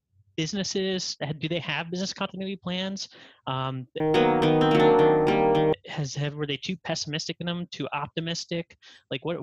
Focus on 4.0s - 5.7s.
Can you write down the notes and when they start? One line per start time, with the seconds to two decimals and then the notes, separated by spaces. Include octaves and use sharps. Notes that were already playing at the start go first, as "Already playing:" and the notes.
Already playing: D#3
4.14 F#3 A#3 B3
4.42 D#3 B3
4.61 C4
4.71 F#3 A#3
4.80 D4
4.99 D#3
5.27 G3 A#3
5.55 D#3